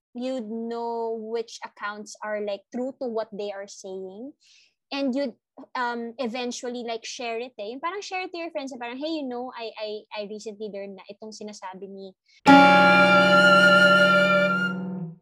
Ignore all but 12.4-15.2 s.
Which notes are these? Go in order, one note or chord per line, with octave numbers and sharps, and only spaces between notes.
E3 F#3 C#4 D5 F6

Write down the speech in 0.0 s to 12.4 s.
you'd know which accounts are like true to what they are saying and you'd um eventually like share it eh. Parang share it to your friends parang hey you know I I I recently learned na itong sinasabi ni